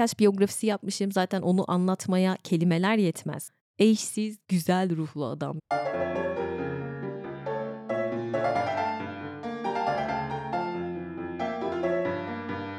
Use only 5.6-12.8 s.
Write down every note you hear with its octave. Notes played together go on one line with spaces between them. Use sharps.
D3 D5 F5
C#5 E5
F2
C#5 E5
G3 A4 C#5
F2 G4 A#4
C#3
A#3
G3
C#2
A3 A4 C#5
A3
A#2 C#5 E5
A#2
D3 C#5 E5
D5 F5
G2 D5 F5
E5 G5
A3 F5 A5
G2
D3
A#3
G3 G5 A#5
F5 A5
D2 D5 F5
E5 G5
C#3 F5 A5
A3 G5 A#5
F3 F5 A5
F2
E3
F2
A#3 E5 G5
F2 E4 G4
F4
F3 C#5 E5
G2
A#3
G2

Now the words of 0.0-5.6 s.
biyografisi yapmışım zaten onu anlatmaya kelimeler yetmez eşsiz, güzel ruhlu adam.